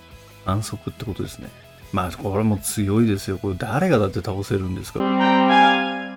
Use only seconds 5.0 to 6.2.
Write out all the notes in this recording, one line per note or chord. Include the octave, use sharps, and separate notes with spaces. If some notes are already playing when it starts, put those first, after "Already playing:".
Already playing: G3 C4
G5 A#5
F5 G#5